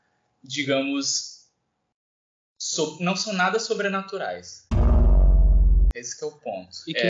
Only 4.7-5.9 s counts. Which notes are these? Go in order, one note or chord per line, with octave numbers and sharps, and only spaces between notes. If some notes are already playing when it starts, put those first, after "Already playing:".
F#1 C2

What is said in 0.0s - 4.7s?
digamos, so, não são nada sobrenaturais.